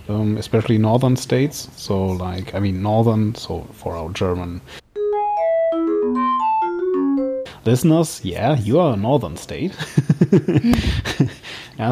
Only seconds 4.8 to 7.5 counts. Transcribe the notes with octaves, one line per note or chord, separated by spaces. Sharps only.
G#4
G#5
E5
E4
G#4
B3
C6
A5
F4
F#4
C#4
C5